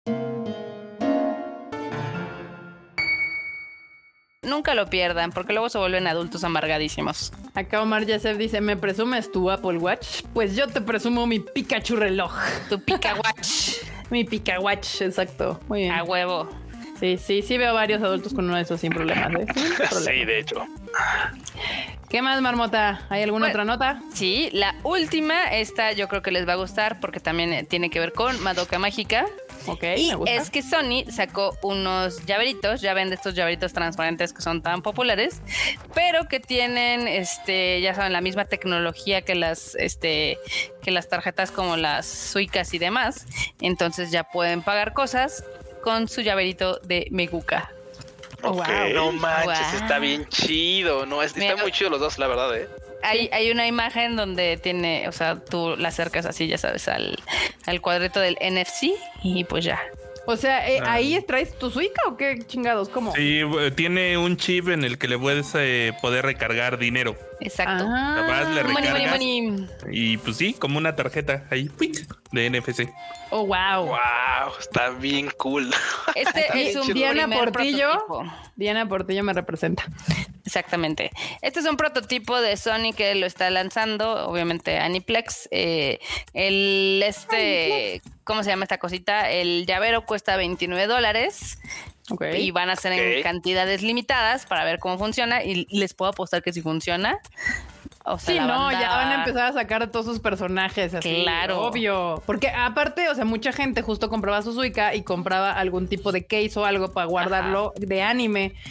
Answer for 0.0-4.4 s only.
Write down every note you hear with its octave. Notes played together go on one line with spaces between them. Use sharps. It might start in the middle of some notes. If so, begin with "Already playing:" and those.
C3 A#3
G#3
A#3 B3 C#4 D4 F4 D#5
A#2 D4 A4
D2 D3
C#2 F3 F6 E7
C#7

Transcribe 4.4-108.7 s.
Nunca lo pierdan, porque luego se vuelven adultos amargadísimos. Acá Omar Yasef dice, ¿me presumes tu Apple Watch? Pues yo te presumo mi Pikachu reloj. Tu Pika Watch. Mi Pika Watch, exacto. Muy bien. A huevo. Sí, sí, sí veo varios adultos con uno de esos sin problemas. ¿eh? Sin problemas. Sí, de hecho. ¿Qué más, Marmota? ¿Hay alguna Bueno. otra nota? Sí, la última, esta yo creo que les va a gustar porque también eh, tiene que ver con Madoka Mágica. Ok, Y me gusta. es que Sony sacó unos llaveritos, ya ven de estos llaveritos transparentes que son tan populares, pero que tienen, este, ya saben, la misma tecnología que las, este, que las tarjetas como las suicas y demás. Entonces ya pueden pagar cosas con su llaverito de Meguka. Oh, Ok. wow. No manches, Wow. está bien chido. No, es- Mira, están muy chidos los dos, la verdad, eh. Hay, hay una imagen donde tiene, o sea, tú la acercas así, ya sabes, al, al cuadrito del NFC y pues ya. O sea, eh, Ah. ¿ahí traes tu Suica o qué chingados? ¿Cómo? Sí, eh, tiene un chip en el que le puedes eh, poder recargar dinero. Exacto. Ah. Capaz le Money, money, recargas. money. Y pues sí, como una tarjeta ahí, ¡pic! de NFC. Oh, wow. Wow, está bien cool. Este Está es un. Diana Portillo. prototipo. Diana Portillo me representa. Exactamente. Este es un prototipo de Sony que lo está lanzando, obviamente Aniplex. Eh, el este, ¿cómo se llama esta cosita? El llavero cuesta 29 dólares y van a ser en cantidades limitadas para ver cómo funciona y les puedo apostar que si funciona. O sea, Sí, la no, banda- ya van a empezar a sacar todos sus personajes así. Claro. Obvio. Porque aparte, o sea, mucha gente justo compraba su Suica y compraba algún tipo de case o algo para guardarlo de anime.